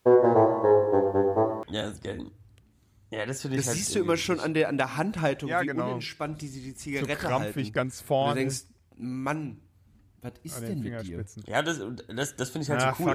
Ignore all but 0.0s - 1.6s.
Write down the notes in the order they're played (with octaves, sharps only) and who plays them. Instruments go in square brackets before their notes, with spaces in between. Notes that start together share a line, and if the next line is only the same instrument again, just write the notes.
[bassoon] B2
A#2
A2
G#2
G2
G2
A2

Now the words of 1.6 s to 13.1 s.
Ja, das, ja, das finde ich Das halt siehst du immer schon an der, an der Handhaltung, Ja, wie genau. unentspannt die die So Zigarette krampfig halten. ganz Und vorne. du denkst, Mann, was ist denn den mit dir? Ja, das, und das, das finde ich halt Ah, so cool.